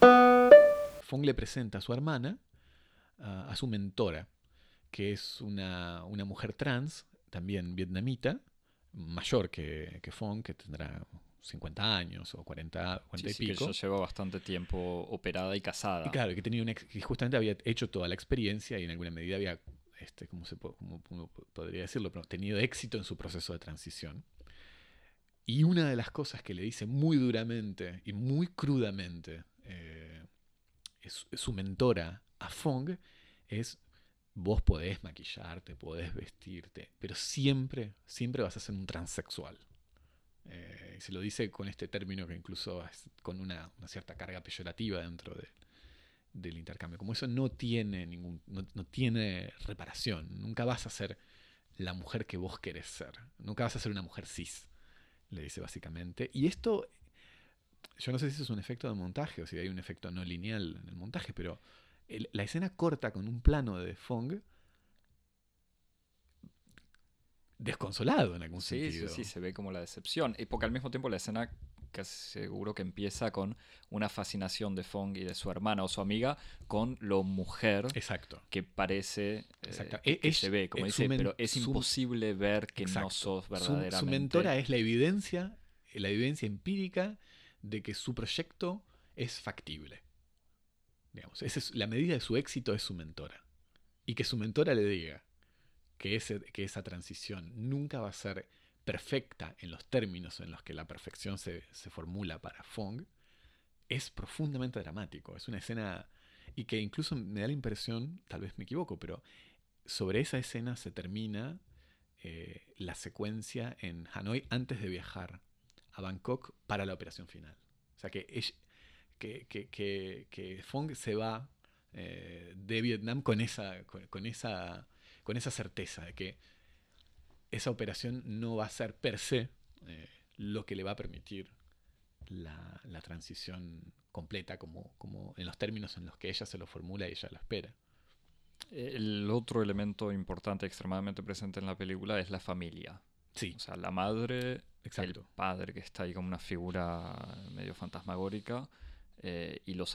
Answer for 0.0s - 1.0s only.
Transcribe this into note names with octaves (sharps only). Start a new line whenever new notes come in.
B3
D5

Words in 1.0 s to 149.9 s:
Fong le presenta a su hermana, a su mentora, que es una, mujer trans, también vietnamita, mayor que, que Fong, que tendrá 50 años o 40, 40 y pico. Que lleva bastante tiempo operada y casada. Y claro, que tenía un justamente había hecho toda la experiencia y en alguna medida había, este, ¿cómo, se, podría decirlo? Pero tenido éxito en su proceso de transición. Y una de las cosas que le dice muy duramente y muy crudamente eh, es, su mentora a Fong es, vos podés maquillarte, podés vestirte, pero siempre, siempre vas a ser un transexual. Eh, se lo dice con este término que incluso con una cierta carga peyorativa dentro de, del intercambio. Como eso no tiene ningún, no, no, tiene reparación. Nunca vas a ser la mujer que vos querés ser. Nunca vas a ser una mujer cis, le dice básicamente. Y esto, yo no sé si eso es un efecto de montaje o si hay un efecto no lineal en el montaje, pero el, la escena corta con un plano de Fong desconsolado en algún sí, sentido. Sí, sí, se ve como la decepción. Y porque al mismo tiempo la escena casi seguro que empieza con una fascinación de Fong y de su hermana o su amiga con lo mujer Exacto. que parece Exacto. eh, que, Es- se ve, como dice, pero es su- imposible ver que no sos Su- verdaderamente. Su, mentora es la evidencia, la evidencia empírica de que su proyecto es factible. Digamos, esa es, la medida de su éxito es su mentora. Y que su mentora le diga que, ese, que esa transición nunca va a ser perfecta en los términos en los que la perfección se, se formula para Fong, es profundamente dramático. Es una escena y que incluso me da la impresión, tal vez me equivoco, pero sobre esa escena se termina eh, la secuencia en Hanoi antes de viajar a Bangkok para la operación final. O sea que, que, que, que, que Fong se va eh, de Vietnam con esa, con esa, con esa certeza de que esa operación no va a ser per se eh, lo que le va a permitir la, la transición completa como, como en los términos en los que ella se lo formula y ella lo espera. El otro elemento importante, extremadamente presente en la película, es la familia. Sí, O sea, la madre, Exacto. el padre que está ahí como una figura medio fantasmagórica eh, y los